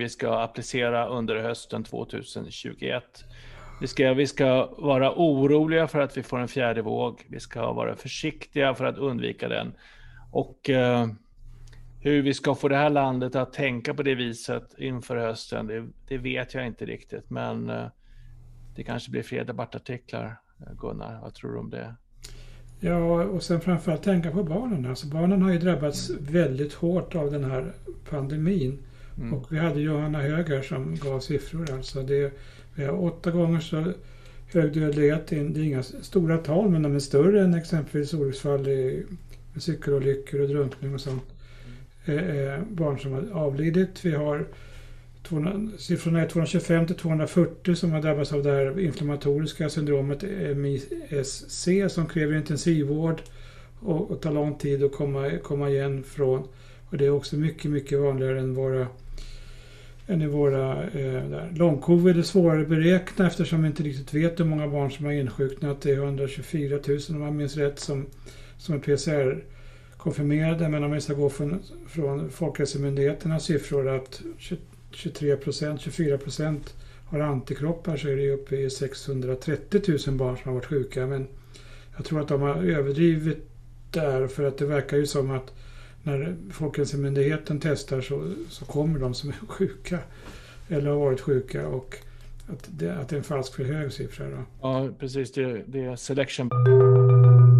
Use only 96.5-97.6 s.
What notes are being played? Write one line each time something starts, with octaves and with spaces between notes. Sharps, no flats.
B2
G4
B2
B2
B2
B2
B2